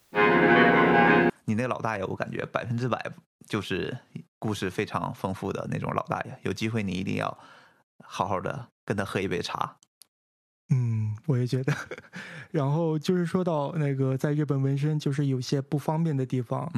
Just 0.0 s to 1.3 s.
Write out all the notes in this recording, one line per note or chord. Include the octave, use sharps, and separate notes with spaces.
D#2 G#2 C#3 F3 B3 F4
F2
G#2
A#2
B2
A#2
F2
F#2
A#2
G#2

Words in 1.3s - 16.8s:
你那老大爷，我感觉百分之百就是故事非常丰富的那种老大爷。有机会你一定要好好的跟他喝一杯茶。嗯，我也觉得。然后就是说到那个在日本纹身，就是有些不方便的地方。